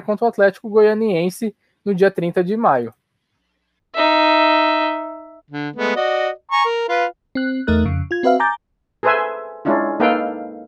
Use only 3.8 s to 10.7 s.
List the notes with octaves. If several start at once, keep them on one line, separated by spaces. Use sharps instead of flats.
D#4 E5
D3
G#3 A3 B3
F#4 D5 D#5
G#5 A#5 C#6
A#4
F4 B4 F5
C4 F#6
E2 A3 D#4 A#4 F#6
F2 C#3
F4 G#6
C4 F#4 B4 E5 F5
G#5 A#5 D6 G6 A6
G#4 A4 B4 C5 E5 G#5
G#3 C#4 D4 E4 F4
A#3 D#4 A4 B4 F5 G5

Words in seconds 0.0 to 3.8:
contra o Atlético Goianiense no dia 30 de maio.